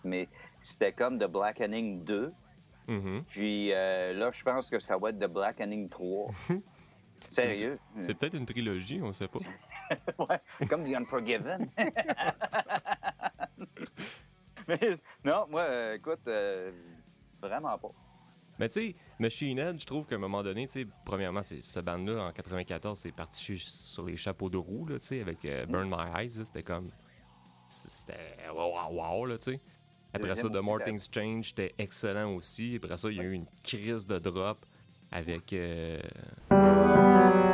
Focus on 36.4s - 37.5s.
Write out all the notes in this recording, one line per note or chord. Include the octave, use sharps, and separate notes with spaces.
E2 G3
B3
G3
F#3